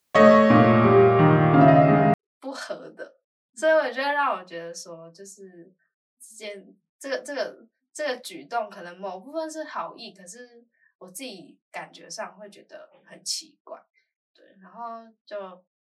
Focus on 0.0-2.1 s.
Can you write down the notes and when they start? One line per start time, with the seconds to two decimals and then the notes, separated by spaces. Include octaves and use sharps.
0.15 A3 C#5 D#5
0.50 A#2
0.84 G3
1.19 D#3
1.53 C#3 F5
1.61 E5
1.68 D#5 F5
1.88 G#3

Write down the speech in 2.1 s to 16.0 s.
不合的，所以我觉得让我觉得说，就是之间这个这个这个举动，可能某部分是好意，可是我自己感觉上会觉得很奇怪，对。然后就